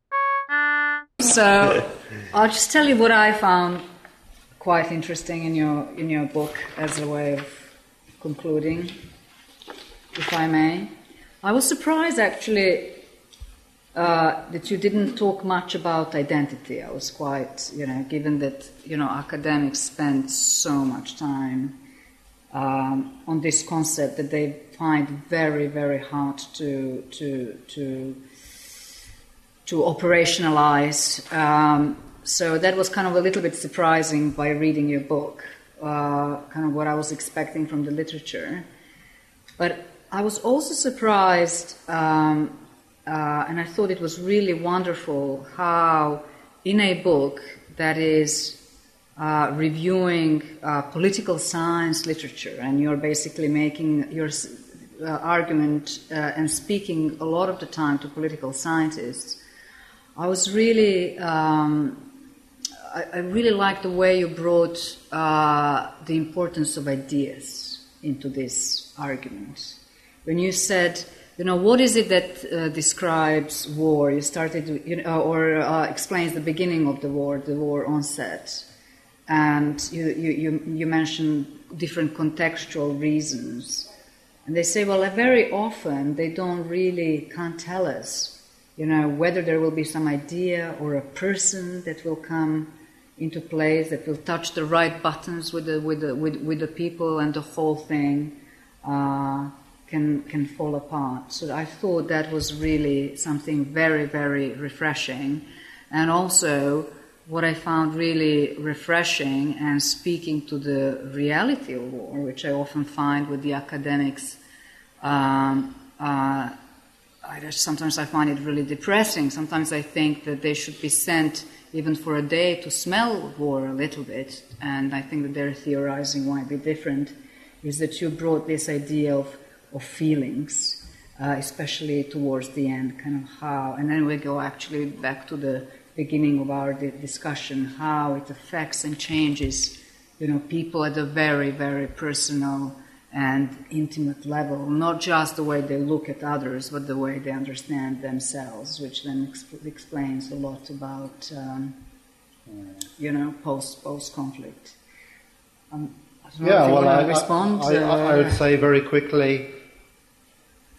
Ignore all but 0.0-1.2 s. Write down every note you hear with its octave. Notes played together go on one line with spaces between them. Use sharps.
C#5
D4